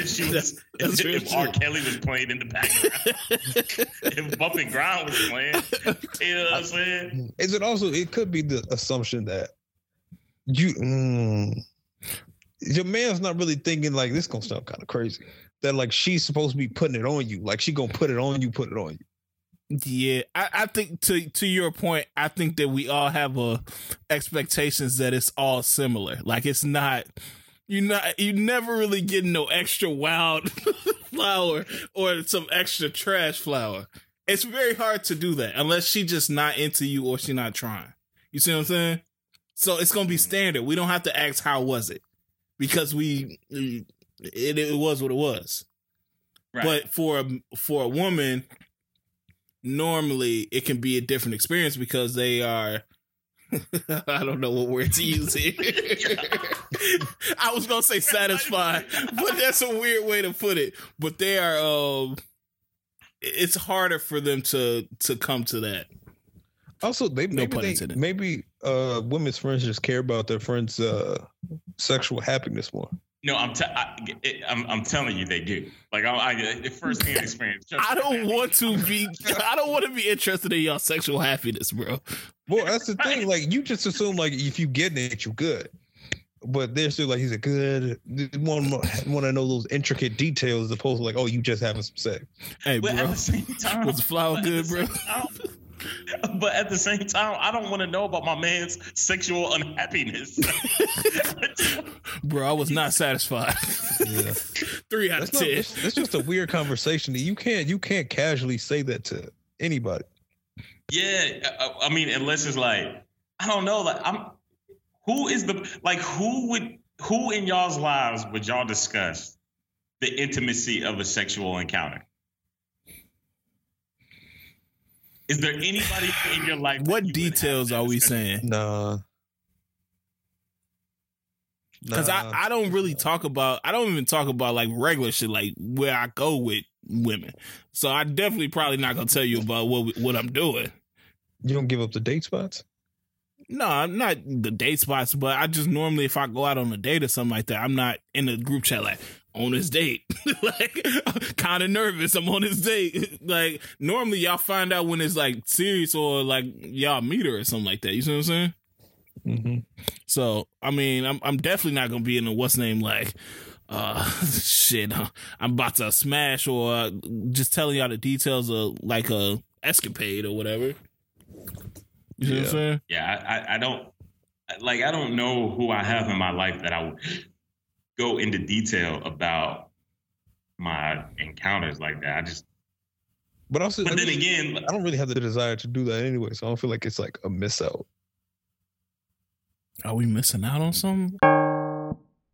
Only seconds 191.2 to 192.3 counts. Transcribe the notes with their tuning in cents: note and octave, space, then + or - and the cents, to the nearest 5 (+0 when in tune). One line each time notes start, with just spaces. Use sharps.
D#3 -40 C#5 -20 G5 +30